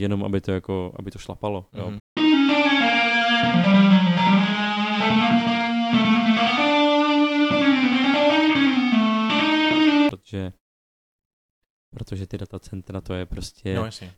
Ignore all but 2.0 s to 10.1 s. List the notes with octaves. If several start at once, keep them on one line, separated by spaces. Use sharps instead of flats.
D#4
C#4
D4
C#4
A#3
A#3
F3
G3
G3
F#3
F3
F#3
G3
G#3
A3
A3
A#3
A#3
A#3
A3
A3
A#3
A3
A#3
B3
D4
D4
C#4
C4
B3
C4
C#4
D4
D#4
C#4
C4
B3
A3
D4
D#4
D#4
D4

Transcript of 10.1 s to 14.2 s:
protože protože ty datacentra, to je prostě, No, jasně.